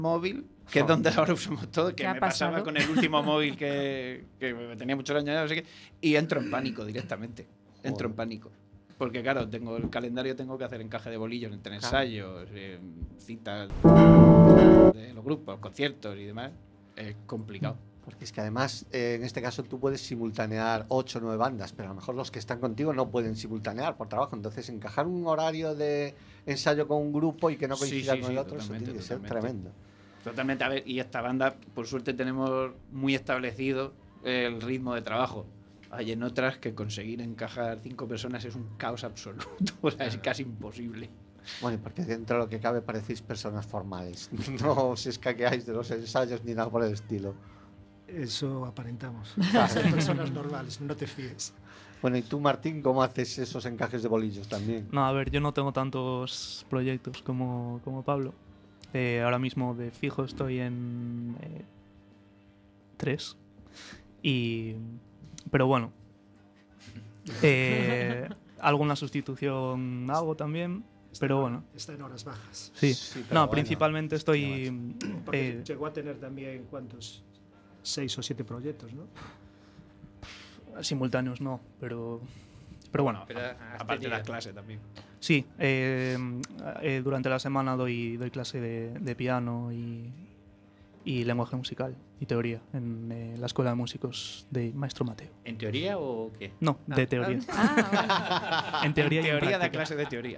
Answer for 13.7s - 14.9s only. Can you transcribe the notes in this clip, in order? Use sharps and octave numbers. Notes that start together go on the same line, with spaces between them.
G2 E3 A3
G2 E3 A3
D3 F#3 C#4 E4
D3 F#3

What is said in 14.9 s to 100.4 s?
de los grupos, conciertos y demás. Es complicado. Porque es que además, eh, en este caso, tú puedes simultanear 8 o 9 bandas, pero a lo mejor los que están contigo no pueden simultanear por trabajo. Entonces, encajar un horario de ensayo con un grupo y que no Sí, coincida sí, con sí, el otro, eso totalmente, tiene que ser tremendo. Totalmente, a ver, y esta banda, por suerte, tenemos muy establecido el ritmo de trabajo. Hay en otras que conseguir encajar cinco personas es un caos absoluto, o sea, es casi imposible. Bueno, porque dentro de lo que cabe parecéis personas formales. No os escaqueáis de los ensayos ni nada por el estilo. Eso aparentamos. Son personas normales, no te fíes. Bueno, y tú, Martín, ¿cómo haces esos encajes de bolillos también? No, a ver, yo no tengo tantos proyectos como, como Pablo. Eh, ahora mismo de fijo estoy en eh, tres. Y. Pero bueno. Eh, alguna sustitución hago también. Pero bueno, Está en horas bajas. sí. No, bueno, principalmente estoy. Porque eh, llegó a tener también, ¿cuántos? seis ou sete proxectos, non? Simultáneos non, pero pero bueno, pero a, aparte da clase tamén. Sí, eh, eh, durante a semana doi, doi clase de, de piano e y lenguaje musical y teoría en eh, la Escuela de Músicos de Maestro Mateo. ¿En teoría o qué? No, de Ah, teoría. Ah, En teoría, en Teoría da clase de teoría.